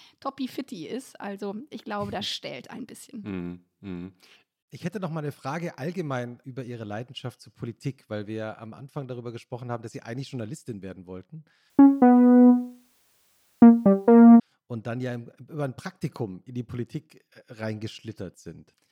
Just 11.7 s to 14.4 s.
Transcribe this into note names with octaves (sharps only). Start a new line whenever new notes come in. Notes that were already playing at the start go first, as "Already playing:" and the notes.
C#4
B3
A#3
G3
A#3